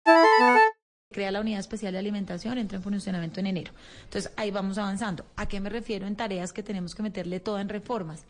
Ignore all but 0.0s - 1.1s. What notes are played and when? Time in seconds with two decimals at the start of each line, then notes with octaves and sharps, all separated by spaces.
0.07 E4 A5
0.15 B5
0.23 A4 C6
0.32 B5
0.39 B3 A5
0.47 F#5
0.55 A4 A5